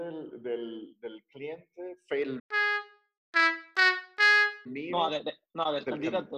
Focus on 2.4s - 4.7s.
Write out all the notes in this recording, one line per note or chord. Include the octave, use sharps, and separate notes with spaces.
G#4
E4
F#4
G#4